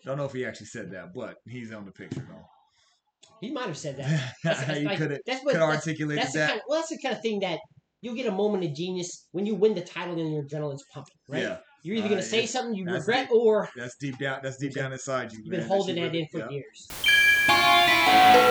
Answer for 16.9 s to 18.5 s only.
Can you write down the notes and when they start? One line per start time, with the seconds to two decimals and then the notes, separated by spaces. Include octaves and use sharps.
17.04 G#6 D7 G7
17.49 F4 G#5 C#6
17.88 E4 B6
18.06 A3 C#4 F#5
18.34 B4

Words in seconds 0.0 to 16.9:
Don't know if he actually said that, but he's on the picture though. He might have said that. That's, how you like- could have that's what could that's- That's that. kind of, well, that's the kind of thing that you'll get a moment of genius when you win the title and your adrenaline's pumping, right? Yeah, You're either going to say something you regret or that's deep down. That's deep down inside you. you've been man. holding that really- in for yeah, years.